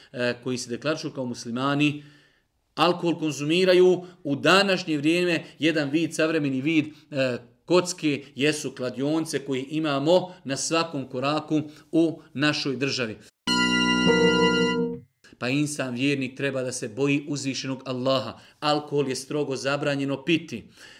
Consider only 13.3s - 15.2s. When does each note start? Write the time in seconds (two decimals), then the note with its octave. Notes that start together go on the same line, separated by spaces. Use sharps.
13.47 B1 B5 F6
14.06 F3 B3 A#4